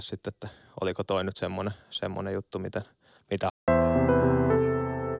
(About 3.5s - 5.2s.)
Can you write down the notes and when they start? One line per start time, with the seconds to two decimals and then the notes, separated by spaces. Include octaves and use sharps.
3.68 E2 C5 E5
3.96 C3
4.09 B4
4.23 C3
4.50 A4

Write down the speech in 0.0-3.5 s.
sitten, että oliko toi nyt semmoinen, semmoinen juttu, mitä, mitä